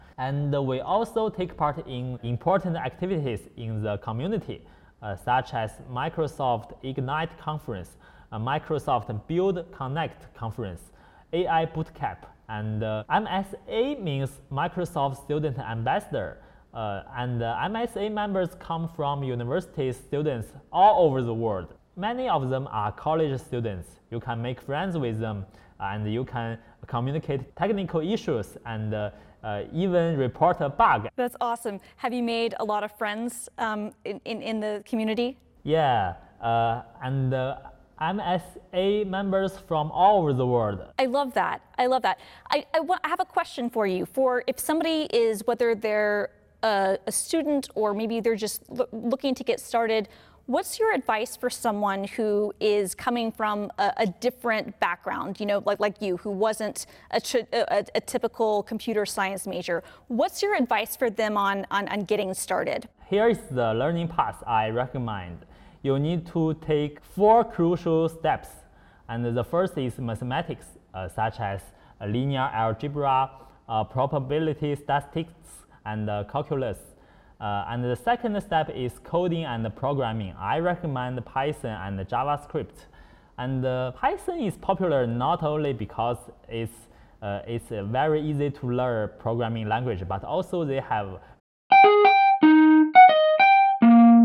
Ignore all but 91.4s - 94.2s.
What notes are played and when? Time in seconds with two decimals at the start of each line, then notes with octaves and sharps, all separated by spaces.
91.72 G5
91.84 G#4
92.05 G5
92.43 D#4
92.95 F#5
93.09 D#5
93.40 G5
93.82 A#3